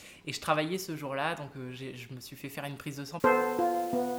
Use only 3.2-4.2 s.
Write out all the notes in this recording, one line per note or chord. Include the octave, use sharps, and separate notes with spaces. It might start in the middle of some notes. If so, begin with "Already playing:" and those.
B3 A4 C5
F4
B3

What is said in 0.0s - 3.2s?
Et je travaillais ce jour-là, donc je me suis fait faire une prise de sang